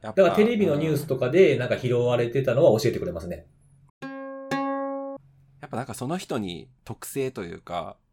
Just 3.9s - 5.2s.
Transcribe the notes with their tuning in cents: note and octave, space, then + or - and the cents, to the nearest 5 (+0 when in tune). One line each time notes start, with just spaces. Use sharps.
C#4 -45
C#4 -20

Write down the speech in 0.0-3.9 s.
やっぱだからテレビのニュースうんとかでなんか拾われてたのは教えてくれますね。